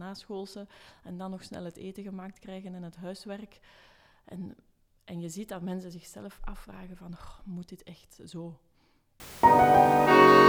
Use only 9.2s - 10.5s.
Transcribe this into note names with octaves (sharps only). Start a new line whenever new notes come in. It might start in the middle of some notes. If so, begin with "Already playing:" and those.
D3 G3 B3 D#4 A#5
F#5
G5
C#3 F#3 A#3 D#4 F#4